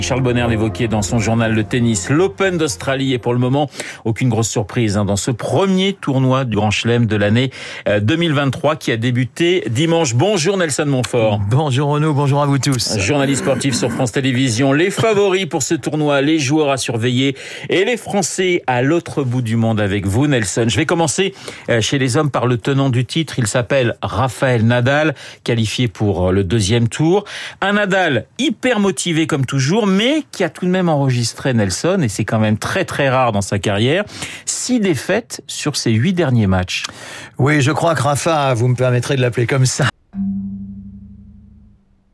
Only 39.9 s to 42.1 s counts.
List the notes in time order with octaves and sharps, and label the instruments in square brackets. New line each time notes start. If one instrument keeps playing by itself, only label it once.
[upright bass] G#1 D2 [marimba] G3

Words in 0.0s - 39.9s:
Charles Bonner l'évoquait dans son journal Le Tennis. L'Open d'Australie est pour le moment aucune grosse surprise hein, dans ce premier tournoi du Grand Chelem de l'année 2023 qui a débuté dimanche. Bonjour Nelson Montfort. Bonjour Renaud, bonjour à vous tous. Journaliste sportif sur France Télévisions. Les favoris pour ce tournoi, les joueurs à surveiller et les Français à l'autre bout du monde avec vous Nelson. Je vais commencer euh, chez les hommes par le tenant du titre. Il s'appelle Raphaël Nadal, qualifié pour euh, le deuxième tour. Un Nadal hyper motivé comme toujours, mais qui a tout de même enregistré Nelson, et c'est quand même très très rare dans sa carrière, six défaites sur ses huit derniers matchs. Oui, je crois que Rafa, vous me permettrez de l'appeler comme ça.